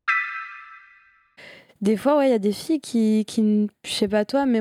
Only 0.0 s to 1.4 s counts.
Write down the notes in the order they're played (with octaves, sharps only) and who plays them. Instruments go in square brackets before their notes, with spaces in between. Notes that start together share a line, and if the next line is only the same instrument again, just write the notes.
[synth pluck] D6 E6 G6 A6 B6 D#7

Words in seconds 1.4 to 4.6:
Des fois, ouais, il y a des filles qui, qui, je sais pas toi, mais